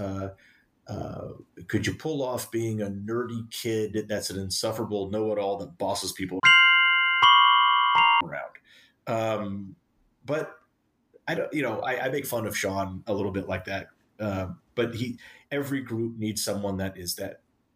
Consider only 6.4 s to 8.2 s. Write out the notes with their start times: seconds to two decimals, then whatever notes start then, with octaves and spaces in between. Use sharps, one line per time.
6.43 C6 F6 G6 C7 F7 F#7
7.22 B5 C#6 D6 C7 F#7 G7
7.95 A#5 C7 F7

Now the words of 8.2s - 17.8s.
around? Um, but I don't. You know, I, I make fun of Sean a little bit like that. Uh, but he, every group needs someone that is that